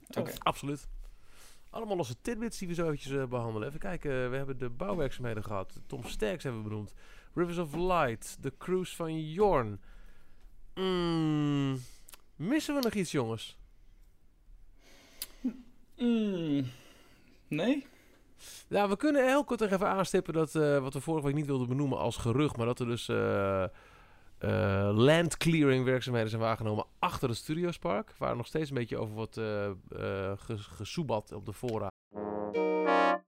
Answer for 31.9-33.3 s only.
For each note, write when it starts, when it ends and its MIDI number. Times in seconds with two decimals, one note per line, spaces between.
32.15 32.48 41
32.15 32.48 44
32.54 33.12 54
32.54 33.12 63
32.54 33.06 70
32.86 33.11 61
32.86 33.15 65
32.86 33.15 74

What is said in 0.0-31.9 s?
Oké. Absoluut. Allemaal losse tidbits die we zo eventjes eh, behandelen. Even kijken, we hebben de bouwwerkzaamheden gehad. Tom Sterks hebben we benoemd. Rivers of Light. De cruise van Jorn. Mm, missen we nog iets, jongens? Mm, nee? Ja, we kunnen heel kort nog even aanstippen dat eh, wat we vorige week niet wilden benoemen als gerucht, maar dat er dus eh eh, land clearing werkzaamheden zijn waargenomen achter het Studiospark, waar nog steeds een beetje over wordt eh eh, ges- gesoebat op de fora.